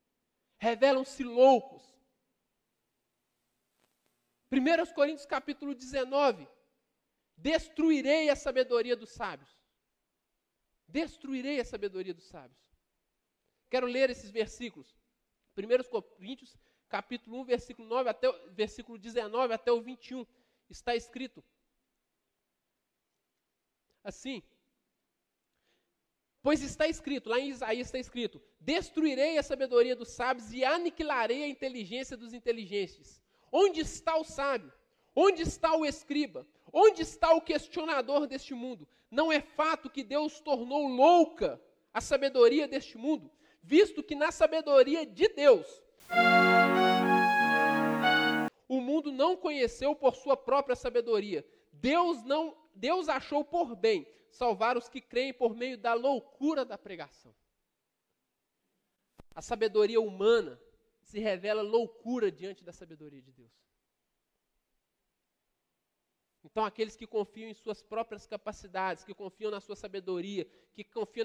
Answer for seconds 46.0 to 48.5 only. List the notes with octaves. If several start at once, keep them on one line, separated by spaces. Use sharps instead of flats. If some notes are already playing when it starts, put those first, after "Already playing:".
F#3 A#3 C#4 F5
F#5
G#5
D#3 A#3 C#4
F#5